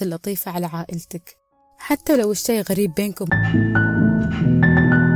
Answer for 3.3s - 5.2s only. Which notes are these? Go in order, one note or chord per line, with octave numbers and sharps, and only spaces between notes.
A1 A6
A2 E3 A3
A1 F#6
A2 E3 A3
E1
E2 B2
E1 A6
A6
E2 B2
F#6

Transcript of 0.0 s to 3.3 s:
اللطيفة على عائلتك. حتى لو الشيء غريب بينكم